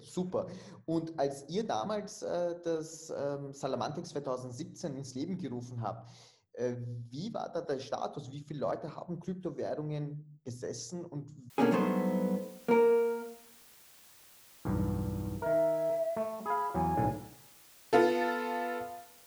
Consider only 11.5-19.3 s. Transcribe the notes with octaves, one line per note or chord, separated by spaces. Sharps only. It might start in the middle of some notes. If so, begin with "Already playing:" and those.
B2 D3 A#3 C#4 D4 G#4
G2 F#3 A3 B3 D#4 C5
A#3 A#4
B1 E2 G2
D#3 A#4 E5
A3
G#4 F5 B5
E2 F#3 G#5
B1 A2 D3
B3 F4 A4